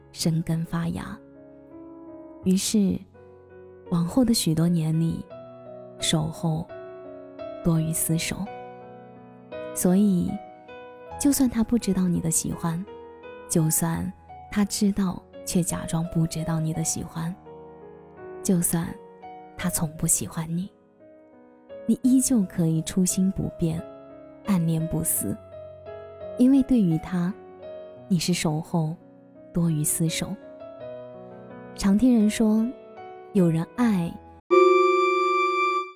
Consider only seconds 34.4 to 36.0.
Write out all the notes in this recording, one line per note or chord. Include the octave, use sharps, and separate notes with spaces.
F4 F#4 C5 D6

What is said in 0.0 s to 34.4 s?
生根发芽。于是，往后的许多年里，守候多于厮守。所以，就算他不知道你的喜欢，就算他知道却假装不知道你的喜欢，就算他从不喜欢你，你依旧可以初心不变，暗恋不死，因为对于他。你是守候多于厮守。常听人说，有人爱，